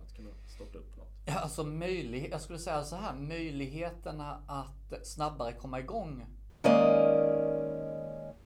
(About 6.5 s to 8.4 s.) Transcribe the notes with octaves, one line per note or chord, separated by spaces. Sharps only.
D#3 G#3 A#3 C#4 D5 D#5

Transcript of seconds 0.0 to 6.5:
Att kunna starta upp något? Ja, alltså möjlighet, jag skulle säga så här. Möjligheterna att snabbare komma igång